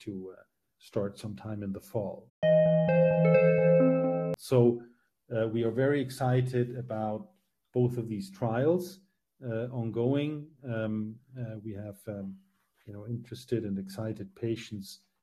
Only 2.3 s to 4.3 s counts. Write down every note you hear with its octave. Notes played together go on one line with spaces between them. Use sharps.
E3 D#5
E3
E3 C5
E3
A4
E3 C5
E3
C4
C4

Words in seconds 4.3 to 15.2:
So we are very excited about both of these trials ongoing. Um, we have, um, you know, interested and excited patients